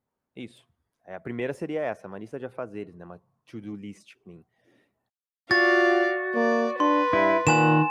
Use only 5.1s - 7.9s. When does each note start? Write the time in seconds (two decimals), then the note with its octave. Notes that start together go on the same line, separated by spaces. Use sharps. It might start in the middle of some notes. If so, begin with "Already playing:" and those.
5.51 F4 F#4 D5 F5 A6
6.35 A#3 D5
6.80 D4 B4 C6
7.13 G2 E4
7.47 A#2 D#3 F#5 G#5 E7